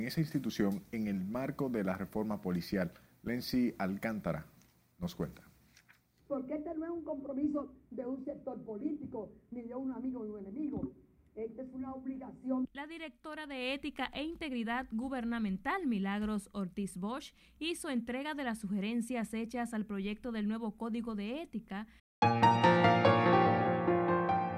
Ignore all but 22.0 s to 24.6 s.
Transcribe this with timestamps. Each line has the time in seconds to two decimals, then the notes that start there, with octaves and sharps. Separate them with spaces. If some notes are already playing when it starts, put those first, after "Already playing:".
22.22 A#2 G#5
22.42 A#2 A#5
22.64 F3 A#5
22.84 A#2 F5
23.05 A#2 C#5
23.26 F3
23.33 G4
23.46 A#2
23.60 G4
23.66 F3
23.87 F3 F4
24.08 F3 C5
24.29 F3 G5